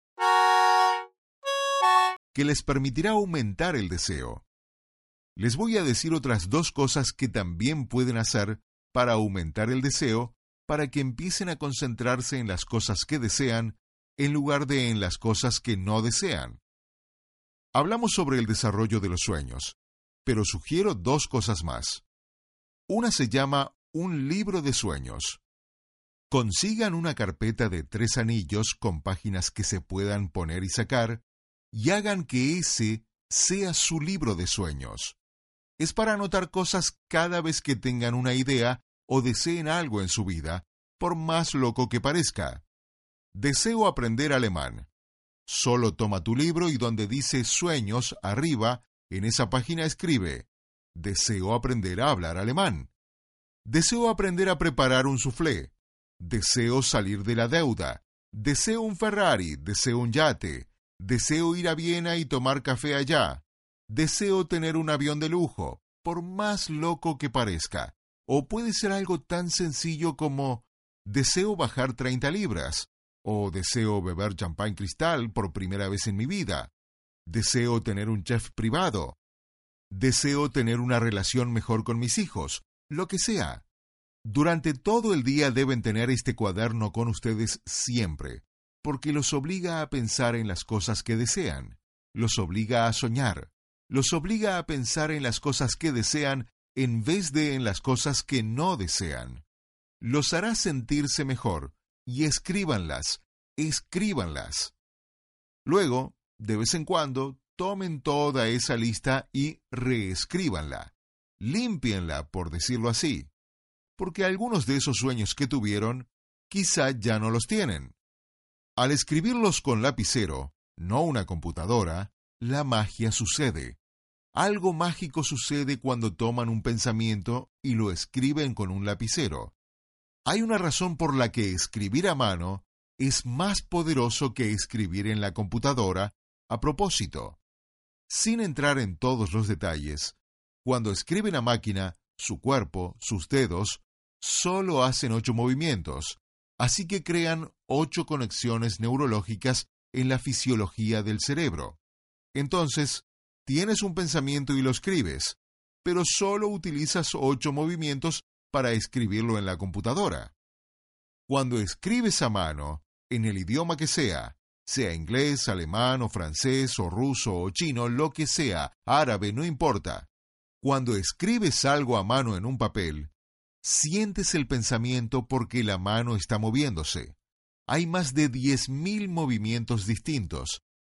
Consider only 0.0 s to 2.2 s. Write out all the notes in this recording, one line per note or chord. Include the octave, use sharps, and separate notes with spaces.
F#4 A#4 G#5
C#5
F#4 A5 C#6